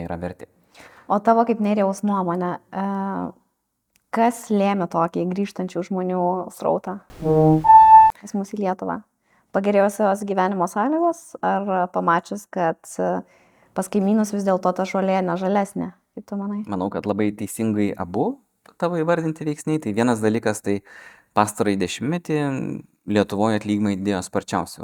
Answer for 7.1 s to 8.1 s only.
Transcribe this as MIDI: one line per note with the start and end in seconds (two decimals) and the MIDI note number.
7.23 7.53 51
7.66 8.06 81